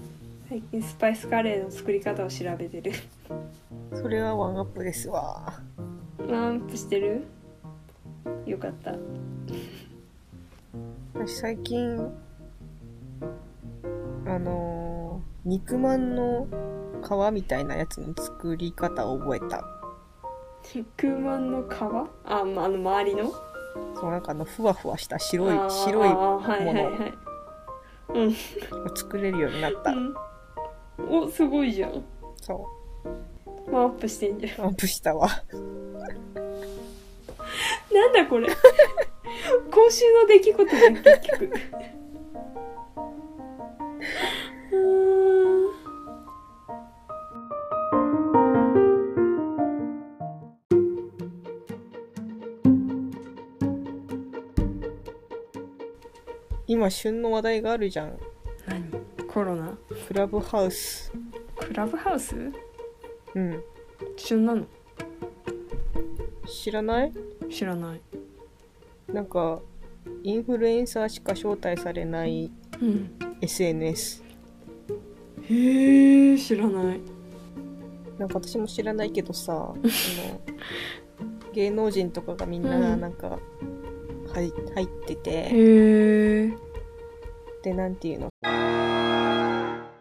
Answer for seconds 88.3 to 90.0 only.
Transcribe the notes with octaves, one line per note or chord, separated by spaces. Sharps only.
D#2 A#2 E5 G#5 D#6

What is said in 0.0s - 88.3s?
最近スパイスカレーの作り方を調べてるそれはワンアップですわ。ワンアップしてる？よかった。私最近、あのー肉まんの皮みたいなやつの作り方を覚えた。肉まんの皮？あ、まあ、あの周りの？そう、なんかあの、ふわふわした白い白いあーはいはいはい。うんを作れるようになった。うん。おすごいじゃん。そワンアップしてんじゃん。う、アップしたわ。なんだこれ今週の出来事じゃん結局今、旬の話題があるじゃん。何？コロナ？クラブハウス。クラブハウス？うん。旬なの？知らない？知らない。なんか、インフルエンサーしか招待されないうん。SNS。へえ知らない。なんか私も知らないけどさ、芸能人とかがみんなうん。なんか入入ってて。へえでなんていうの？